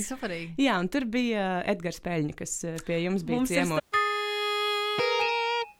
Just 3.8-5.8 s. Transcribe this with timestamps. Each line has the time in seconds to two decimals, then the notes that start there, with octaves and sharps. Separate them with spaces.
3.94 G#4 D#6 A6 C7
4.99 A#4 B4
5.19 G#5 D#7 E7